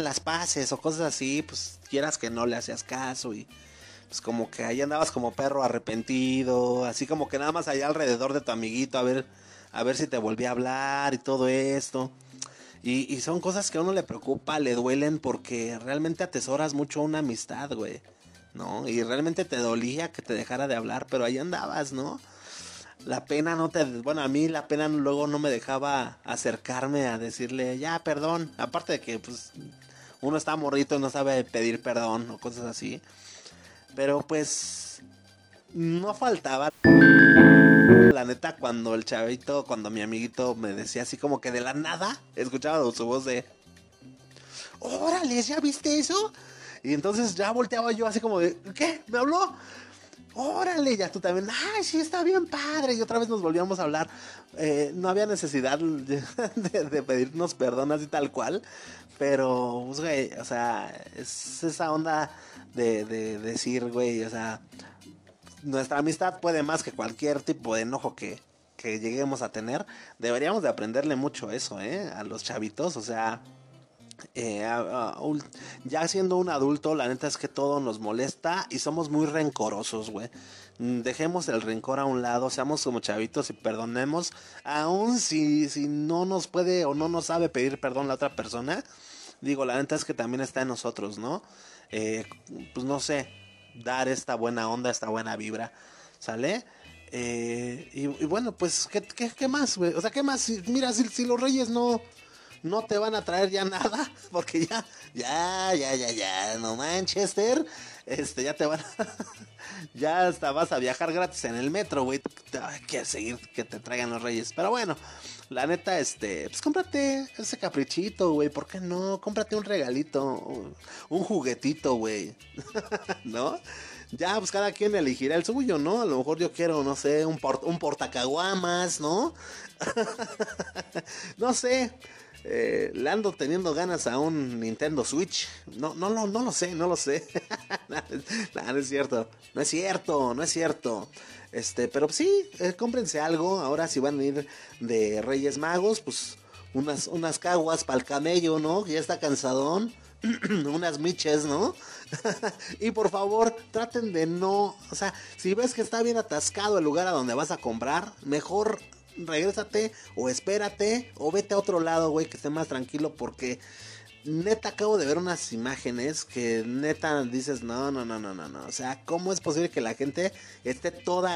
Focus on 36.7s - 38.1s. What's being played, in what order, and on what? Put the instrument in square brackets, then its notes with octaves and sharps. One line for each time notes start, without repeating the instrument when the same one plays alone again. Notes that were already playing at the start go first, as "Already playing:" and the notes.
[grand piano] C#3 E3 A3 C4 E4 [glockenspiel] A6
[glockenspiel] G6
G#6
[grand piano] C#3 E3 A3 C4 E4
A#2 F#3 A#3 D#4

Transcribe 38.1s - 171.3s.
la neta, cuando el chavito, cuando mi amiguito me decía así como que de la nada, escuchaba su voz de, órale, ¿ya viste eso? Y entonces ya volteaba yo así como de, ¿qué? ¿Me habló? Órale, ya tú también, ay, sí, está bien padre. Y otra vez nos volvíamos a hablar. Eh, no había necesidad de, pedirnos perdón así tal cual. Pero, pues, güey, o sea, es esa onda de, de decir, güey, o sea, nuestra amistad puede más que cualquier tipo de enojo que, que lleguemos a tener. Deberíamos de aprenderle mucho eso, ¿eh? A los chavitos, o sea... eh, ya siendo un adulto, la neta es que todo nos molesta y somos muy rencorosos, güey. Mm, Dejemos el rencor a un lado, seamos como chavitos y perdonemos, aun si, si no nos puede o no nos sabe pedir perdón la otra persona. Digo, la neta es que también está en nosotros, ¿no? Eh, pues no sé, dar esta buena onda, esta buena vibra, ¿sale? Eh, y, bueno, pues, ¿qué, qué, más, güey? O sea, ¿qué más? Mira, si los reyes no, no te van a traer ya nada, porque ya, ya, ya, ya, ya, no Manchester, este, ya te van ya hasta vas a viajar gratis en el metro, güey, que seguir que te traigan los reyes, pero bueno, la neta, este, pues cómprate ese caprichito, güey, ¿por qué no? Cómprate un regalito, un juguetito, güey, ¿no? Ya, pues cada quien elegirá el suyo, ¿no? A lo mejor yo quiero, no sé, un, port- un portacaguamas, ¿no? no sé. Eh, le ando teniendo ganas a un Nintendo Switch. No, no, no, no lo sé, no lo sé. no, es cierto. No es cierto, no es cierto. Este, pero sí, eh, cómprense algo. Ahora si van a ir de Reyes Magos, pues unas, unas caguas para el camello, ¿no? Ya está cansadón. unas miches, ¿no? y por favor, traten de no, o sea, si ves que está bien atascado el lugar a donde vas a comprar, mejor regrésate o espérate o vete a otro lado, güey, que esté más tranquilo porque neta acabo de ver unas imágenes que neta dices, no, no, no, no, no, no, o sea, ¿cómo es posible que la gente esté toda